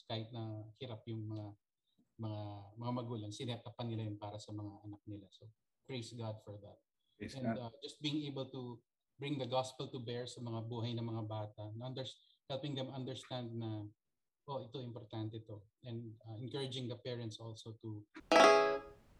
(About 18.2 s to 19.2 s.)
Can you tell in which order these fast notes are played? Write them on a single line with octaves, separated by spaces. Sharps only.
E3 E4 C#4 G#4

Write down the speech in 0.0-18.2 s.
Kahit na hirap yung mga mga mga magulang, sinetapan nila yun para sa mga anak nila. So praise God for that. Praise and uh, just being able to bring the gospel to bear sa mga buhay ng mga bata, under, helping them understand na oh, ito importante to. And uh, encouraging the parents also to